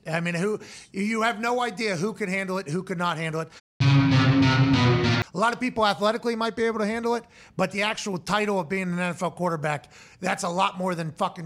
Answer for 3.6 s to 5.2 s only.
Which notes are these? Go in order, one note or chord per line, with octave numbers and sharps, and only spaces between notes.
C#3
C3
C3
B2
A#2